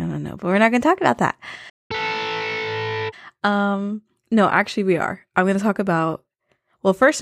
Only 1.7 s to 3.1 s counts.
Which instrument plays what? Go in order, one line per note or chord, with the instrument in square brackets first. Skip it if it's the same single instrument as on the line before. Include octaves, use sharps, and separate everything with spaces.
[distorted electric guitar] A4 B4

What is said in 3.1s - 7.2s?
Um, no, actually, we are. I'm going to talk about, well, first